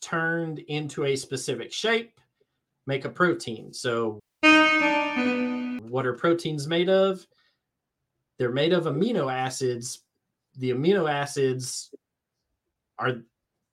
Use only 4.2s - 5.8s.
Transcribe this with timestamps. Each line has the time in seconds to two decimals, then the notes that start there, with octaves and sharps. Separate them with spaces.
4.43 D#4
4.80 D4
5.16 B3